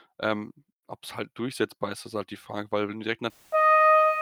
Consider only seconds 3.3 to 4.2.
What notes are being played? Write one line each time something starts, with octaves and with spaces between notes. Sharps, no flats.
D#5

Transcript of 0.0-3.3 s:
ähm, ob es halt durchsetzbar ist, das ist halt die Frage, weil wenn du direkt nach